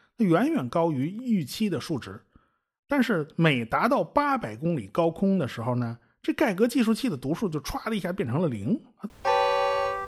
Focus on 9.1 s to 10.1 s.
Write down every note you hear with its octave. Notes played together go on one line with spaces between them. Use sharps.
G4 B4 C#5 G5 A5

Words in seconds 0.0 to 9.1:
它远远高于预期的数值。但是每达到八百公里高空的时候呢，这盖格计数器的读数就歘的一下变成了零啊？